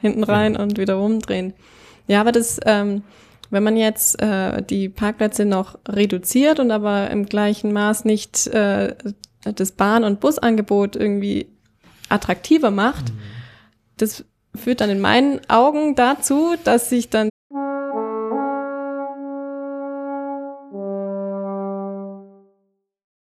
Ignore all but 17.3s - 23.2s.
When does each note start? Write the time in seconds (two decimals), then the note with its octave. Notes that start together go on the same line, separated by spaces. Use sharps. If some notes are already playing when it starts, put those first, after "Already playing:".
17.53 C#4
17.94 A3
18.33 C#4
19.13 C#4
20.74 G3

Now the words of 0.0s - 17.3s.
hinten rein ja. und wieder rumdrehen. Ja, aber das, ähm, wenn man jetzt äh, die Parkplätze noch reduziert und aber im gleichen Maß nicht äh, das Bahn- und Busangebot irgendwie attraktiver macht, mhm. das führt dann in meinen Augen dazu, dass sich dann